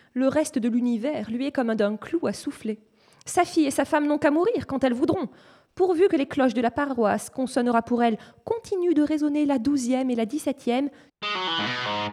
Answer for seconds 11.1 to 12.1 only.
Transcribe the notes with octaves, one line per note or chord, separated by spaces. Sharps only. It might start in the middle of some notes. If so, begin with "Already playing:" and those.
G#3
F#3
E3
G#2
B2
G#2